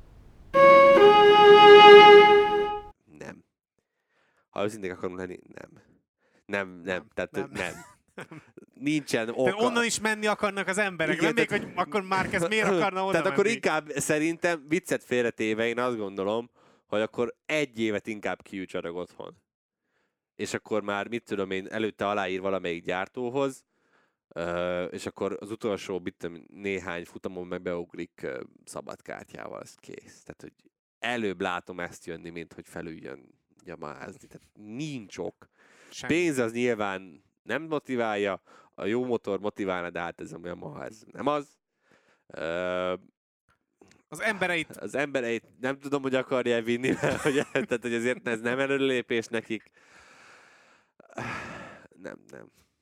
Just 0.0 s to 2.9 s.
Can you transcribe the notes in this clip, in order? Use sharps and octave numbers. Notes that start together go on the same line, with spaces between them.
C#5
G#4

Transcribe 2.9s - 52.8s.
nem. Ha őszintén akarunk lenni, nem. Nem, nem, nem tehát nem. nem. Nincsen oka. De onnan is menni akarnak az emberek. Igen, nem még, hogy akkor már ez miért akarna oda Tehát menni? akkor inkább szerintem viccet félretéve én azt gondolom, hogy akkor egy évet inkább kiücsarag otthon. És akkor már, mit tudom én, előtte aláír valamelyik gyártóhoz, és akkor az utolsó mit néhány futamon meg beugrik szabadkártyával, ez kész. Tehát, hogy előbb látom ezt jönni, mint hogy felüljön gyamázni. Tehát nincs ok. Semmi. Pénz az nyilván nem motiválja, a jó motor motiválna, de hát ez a Yamaha, ez nem az. az embereit... Az embereit nem tudom, hogy akarja vinni, mert hogy, tehát, hogy azért ez nem előlépés nekik. Nem, nem.